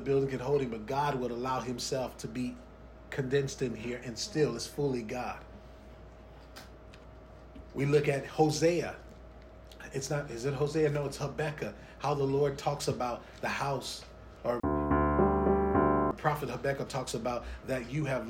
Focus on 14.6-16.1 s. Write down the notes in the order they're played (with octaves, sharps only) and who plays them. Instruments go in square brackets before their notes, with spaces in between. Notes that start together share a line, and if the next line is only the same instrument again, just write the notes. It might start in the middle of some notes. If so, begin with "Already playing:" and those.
[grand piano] D2
D2
G3
G3
D2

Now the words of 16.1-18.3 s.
Prophet Habakkuk talks about that you have